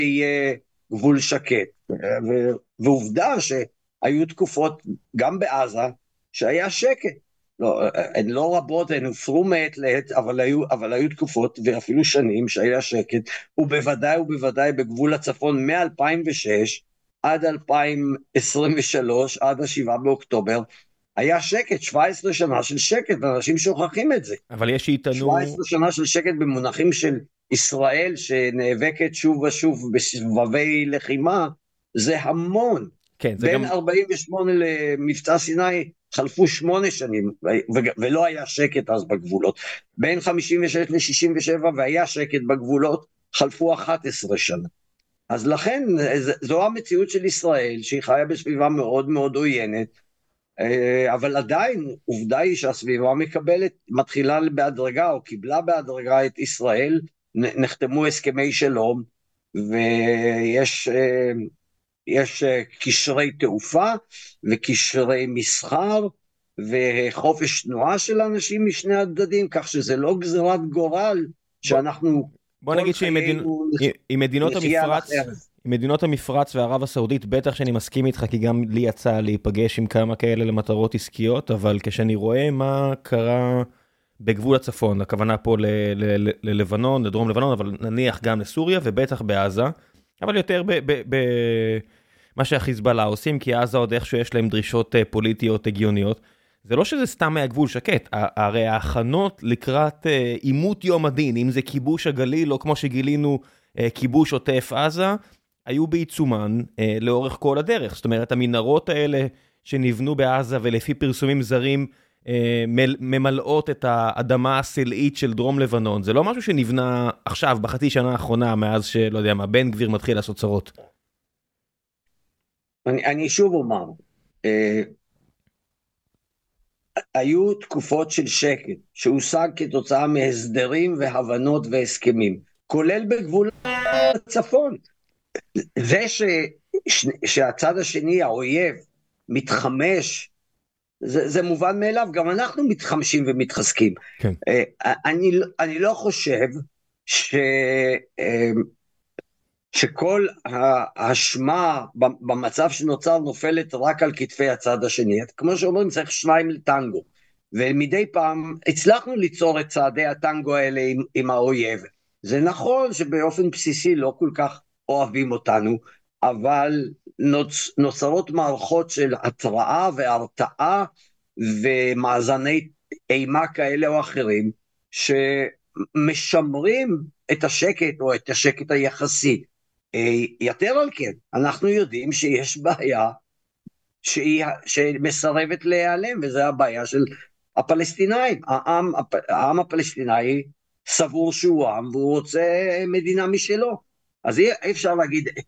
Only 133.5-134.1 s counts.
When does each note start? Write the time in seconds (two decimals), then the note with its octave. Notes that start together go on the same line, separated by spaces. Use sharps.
133.65 B3
133.85 E5
133.92 C4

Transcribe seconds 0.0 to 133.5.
יהיה גבול שקט. ועובדה שהיו תקופות, גם בעזה, שהיה שקט. לא, הן לא רבות, הן הופרו מעת לעת, אבל היו, אבל היו תקופות ואפילו שנים שהיה שקט, ובוודאי ובוודאי בגבול הצפון מ-2006 עד 2023, עד ה-7 באוקטובר, היה שקט, 17 שנה של שקט, ואנשים שוכחים את זה. אבל יש שיטענו... 17 שנה של שקט במונחים של ישראל שנאבקת שוב ושוב בסבבי לחימה, זה המון. כן, זה בין גם... 48 למבצע סיני חלפו שמונה שנים, ולא היה שקט אז בגבולות. בין 56 ל-67 והיה שקט בגבולות, חלפו 11 שנה. אז לכן, זו המציאות של ישראל, שהיא חיה בסביבה מאוד מאוד עוינת, אה, אבל עדיין, עובדה היא שהסביבה מקבלת, מתחילה בהדרגה, או קיבלה בהדרגה את ישראל, נחתמו הסכמי שלום, ויש אה, יש קשרי תעופה וקשרי מסחר וחופש תנועה של אנשים משני הצדדים, כך שזה לא גזירת גורל שאנחנו... בוא נגיד שעם מדינות המפרץ, עם מדינות המפרץ וערב הסעודית, בטח שאני מסכים איתך, כי גם לי יצא להיפגש עם כמה כאלה למטרות עסקיות, אבל כשאני רואה מה קרה בגבול הצפון, הכוונה פה ללבנון, לדרום לבנון, אבל נניח גם לסוריה ובטח בעזה, אבל יותר במה שהחיזבאללה עושים, כי עזה עוד איכשהו יש להם דרישות אה, פוליטיות הגיוניות. זה לא שזה סתם היה גבול שקט, הרי ההכנות לקראת אה, עימות יום הדין, אם זה כיבוש הגליל או כמו שגילינו אה, כיבוש עוטף עזה, היו בעיצומן לאורך כל הדרך. זאת אומרת, המנהרות האלה שנבנו בעזה ולפי פרסומים זרים ממלאות את האדמה הסלעית של דרום לבנון, זה לא משהו שנבנה עכשיו, בחצי שנה האחרונה, מאז שלא יודע מה, בן גביר מתחיל לעשות צרות. אני, אני שוב אומר, היו תקופות של שקט שהושג כתוצאה מהסדרים והבנות והסכמים, כולל בגבול